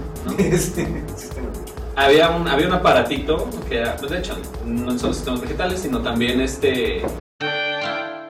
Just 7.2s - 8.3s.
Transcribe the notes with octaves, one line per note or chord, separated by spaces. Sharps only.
D3 D4 G5
E4 F5 C6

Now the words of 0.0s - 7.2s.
¿no? había un, había un aparatito que era, pues de hecho, no solo sistemas vegetales, sino también este,